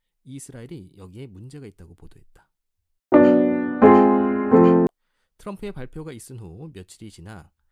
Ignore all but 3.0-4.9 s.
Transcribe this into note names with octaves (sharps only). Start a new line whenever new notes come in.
F#3 B3 D4
G#3 C4 F4 G#4
F3 A3 C4